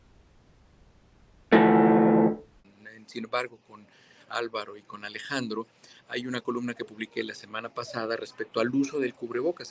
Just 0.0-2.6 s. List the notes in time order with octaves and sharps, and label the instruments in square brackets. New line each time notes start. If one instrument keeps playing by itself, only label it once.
[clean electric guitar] D3 E3 F3 A3